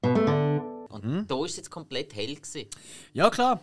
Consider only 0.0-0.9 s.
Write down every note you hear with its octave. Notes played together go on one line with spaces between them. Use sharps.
B2
A3
D3